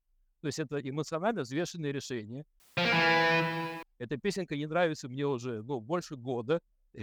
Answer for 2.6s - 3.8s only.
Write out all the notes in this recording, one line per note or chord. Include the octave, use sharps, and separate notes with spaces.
F3
A#3
E3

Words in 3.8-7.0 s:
Эта песенка не нравится мне уже, ну, больше года,